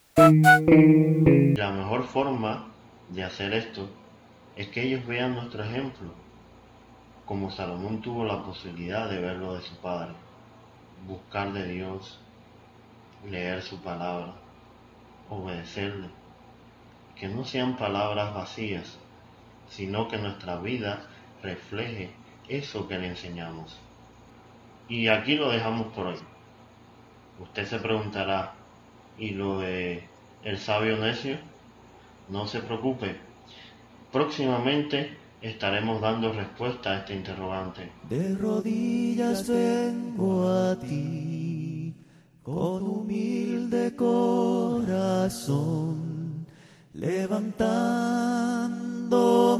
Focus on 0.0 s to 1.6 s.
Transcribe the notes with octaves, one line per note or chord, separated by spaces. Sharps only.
D#3 E5
F#5
E3
D#3
C#3 E3